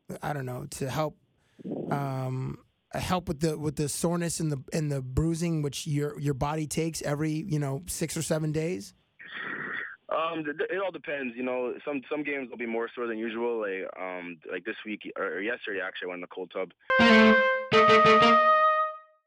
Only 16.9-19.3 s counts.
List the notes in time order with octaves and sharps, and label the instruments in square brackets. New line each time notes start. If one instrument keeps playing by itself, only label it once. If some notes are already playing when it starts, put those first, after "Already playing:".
Already playing: [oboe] C5
[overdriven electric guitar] A#3
A3
[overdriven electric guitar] A3 [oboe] D#5
[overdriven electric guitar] A3
A3
A#3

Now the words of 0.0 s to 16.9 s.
I don't know to help um help with the with the soreness and the and the bruising which your your body takes every you know six or seven days? Um, it all depends. You know, some some games will be more sore than usual. Like um, like this week or, or yesterday, actually, I went in the cold tub.